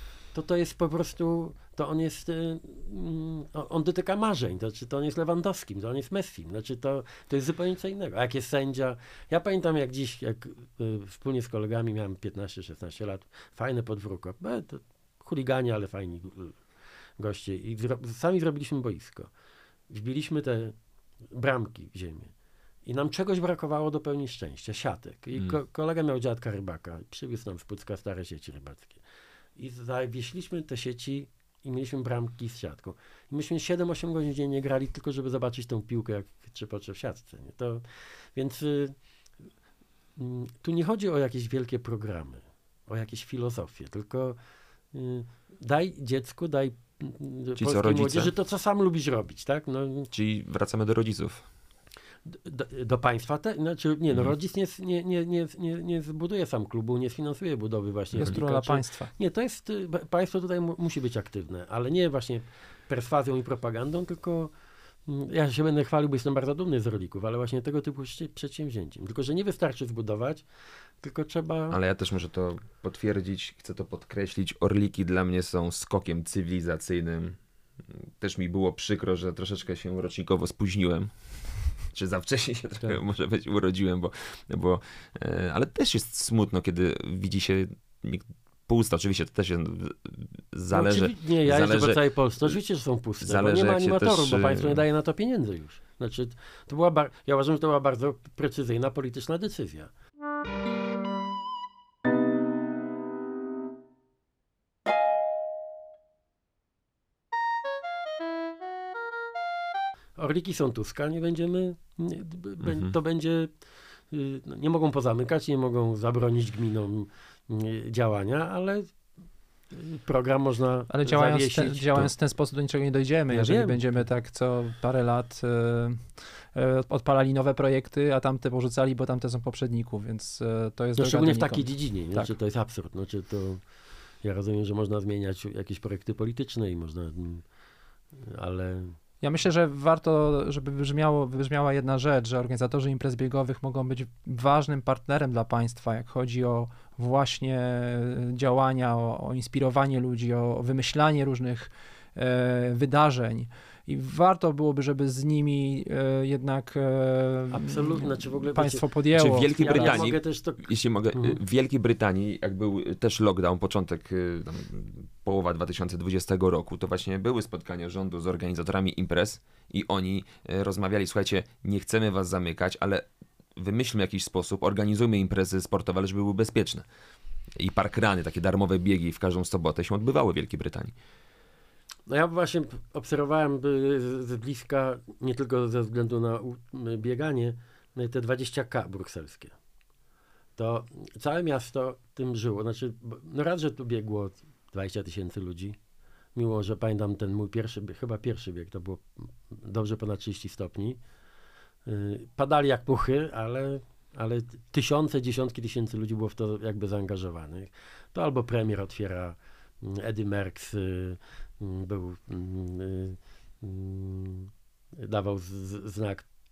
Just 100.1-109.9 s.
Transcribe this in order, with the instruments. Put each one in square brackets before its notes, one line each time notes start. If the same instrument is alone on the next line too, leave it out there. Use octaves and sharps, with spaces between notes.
[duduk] D4
[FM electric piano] B1 [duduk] G3 [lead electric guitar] A#4 B4
[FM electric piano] A#3 C7
[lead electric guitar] B5
[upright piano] C3 B3 D#4 A6
[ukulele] D#5 F5 G#5
[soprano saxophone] A#5
C#5
F5
D#5
E4
F#4
A#4
A#4
F5
G5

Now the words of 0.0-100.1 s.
to to jest po prostu, to on jest, y, mm, on dotyka marzeń, to, czy to on jest Lewandowskim, to on jest Messim, znaczy to, to jest zupełnie co innego. A jak jest sędzia, ja pamiętam jak dziś, jak y, wspólnie z kolegami miałem 15-16 lat, fajne podwórko, chuliganie, ale fajni goście i sami zrobiliśmy boisko. Wbiliśmy te bramki w ziemię. I nam czegoś brakowało do pełni szczęścia, siatek. I mm. ko kolega miał dziadka rybaka, przywiózł nam z Pucka stare sieci rybackie. I zawieśliśmy te sieci i mieliśmy bramki z siatką. I myśmy 7-8 godzin dziennie grali tylko, żeby zobaczyć tą piłkę, jak trzepocze w siatce. Nie? To, więc y, y, tu nie chodzi o jakieś wielkie programy, o jakieś filozofie, tylko y, daj dziecku, daj Ci co rodzice? młodzieży, to co sam lubisz robić, tak? No, Czyli wracamy do rodziców. Do, do, państwa, te, znaczy nie, no mhm. rodzic nie, nie, nie, nie, nie, nie zbuduje sam klubu, nie sfinansuje budowy właśnie. Jest rola państwa. Nie, to jest, państwo tutaj mu, musi być aktywne, ale nie właśnie perswazją i propagandą, tylko mm, ja się będę chwalił, bo jestem bardzo dumny z rolików, ale właśnie tego typu przedsięwzięciem. Tylko, że nie wystarczy zbudować, tylko trzeba... Ale ja też muszę to potwierdzić, chcę to podkreślić. Orliki dla mnie są skokiem cywilizacyjnym. Też mi było przykro, że troszeczkę się rocznikowo spóźniłem. Czy za wcześnie się trochę tak. może być urodziłem, bo, bo e, ale też jest smutno, kiedy widzi się puste. Oczywiście to też jest, zależy. No, nie, ja zależy, po całej Polsce. Oczywiście, że są puste, zależy, bo nie ma animatorów, też... bo państwo nie daje na to pieniędzy już. Znaczy, to była ja uważam, że to była bardzo precyzyjna polityczna decyzja.